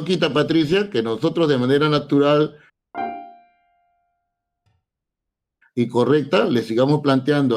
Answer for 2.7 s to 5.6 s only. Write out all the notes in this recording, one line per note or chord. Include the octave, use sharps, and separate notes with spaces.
F5 G5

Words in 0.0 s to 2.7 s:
quita, Patricia, que nosotros de manera natural